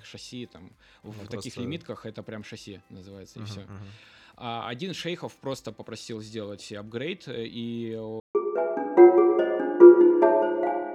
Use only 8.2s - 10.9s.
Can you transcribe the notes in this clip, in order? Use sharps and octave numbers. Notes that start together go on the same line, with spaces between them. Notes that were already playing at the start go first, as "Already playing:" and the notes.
G#4
B4 E5 G#5
D4
F4 A#4 C#5 F#5
G#4
C5 D#5
D4
F4 G#4 B4
D#4
G#4 C#5 E5 A5
C5
F5 G#5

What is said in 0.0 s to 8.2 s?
как шасси. Там, в Ну, таких просто- лимитках это прям шасси называется, и Мгм, все. мгм. А один шейхов просто попросил сделать апгрейд, э, и